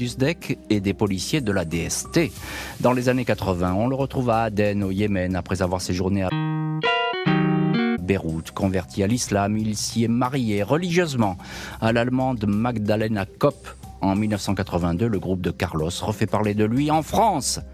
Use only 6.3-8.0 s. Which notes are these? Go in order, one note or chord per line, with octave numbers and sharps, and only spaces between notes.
D#3
A#4 B4 F5
F#4
D#3 F#3 D#4 G4
A#3 F#4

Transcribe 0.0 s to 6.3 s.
du SDEC et des policiers de la DST. Dans les années 80, on le retrouve à Aden, au Yémen, après avoir séjourné à